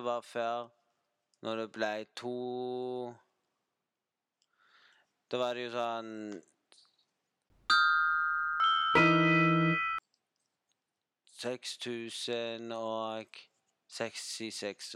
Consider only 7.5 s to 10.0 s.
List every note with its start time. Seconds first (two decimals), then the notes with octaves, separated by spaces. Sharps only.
7.70 D#6 F6 G6
8.60 E6 G7
8.95 E3 D#4 A#4 B6 D#7